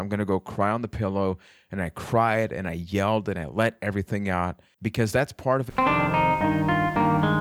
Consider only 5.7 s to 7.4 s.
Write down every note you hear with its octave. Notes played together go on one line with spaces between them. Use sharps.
C4
F2 C3 D#3 D4
D#4
G2 D#3 D#4
F4
G2 D#3 A#3
G#3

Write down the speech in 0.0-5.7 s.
I'm going to go cry on the pillow. And I cried and I yelled and I let everything out because that's part of